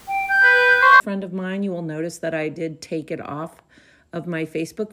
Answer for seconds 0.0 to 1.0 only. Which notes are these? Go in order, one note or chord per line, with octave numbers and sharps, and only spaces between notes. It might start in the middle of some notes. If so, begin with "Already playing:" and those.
G5
G6
B4
C5 C#6